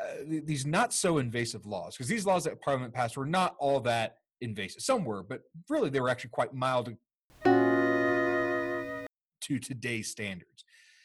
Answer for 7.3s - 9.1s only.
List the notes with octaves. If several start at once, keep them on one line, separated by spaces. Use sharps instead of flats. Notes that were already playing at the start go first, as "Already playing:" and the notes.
A#2 C#4 F4 F#4 B4 D#5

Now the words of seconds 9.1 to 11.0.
to today's standards.